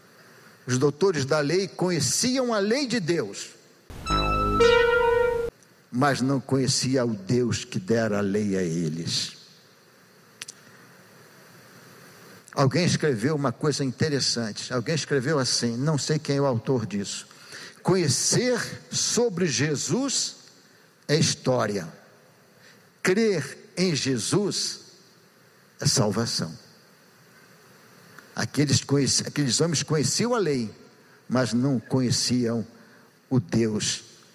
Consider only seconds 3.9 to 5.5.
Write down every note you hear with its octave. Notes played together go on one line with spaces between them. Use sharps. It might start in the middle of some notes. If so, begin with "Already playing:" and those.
G#1 E6
A#4 B4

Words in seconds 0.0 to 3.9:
Os doutores da lei conheciam a lei de Deus,